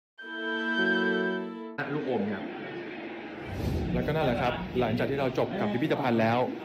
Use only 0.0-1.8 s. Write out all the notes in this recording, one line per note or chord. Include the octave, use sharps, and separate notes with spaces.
A#3 E4 A4 G6
F#3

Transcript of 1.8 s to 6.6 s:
ลูกอมครับแล้วก็นั่นแหละครับ หลังจากที่เราจบกับพิพิธภัณฑ์แล้ว